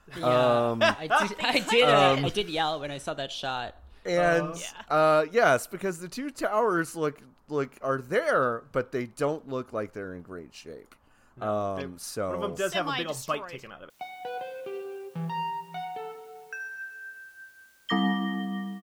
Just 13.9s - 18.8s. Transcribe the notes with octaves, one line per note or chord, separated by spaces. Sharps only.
F#5
B4
C5
G4
E3
A#5
F#5
A4
G6
G3 C4 D6 A#6 G7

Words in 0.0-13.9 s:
Um, I did. I did. uh, I did yell when I saw that shot. and Yeah. uh, yes, because the two towers look look are there, but they don't look like they're in great shape. Um, They- so one of them does have a big old bite taken out of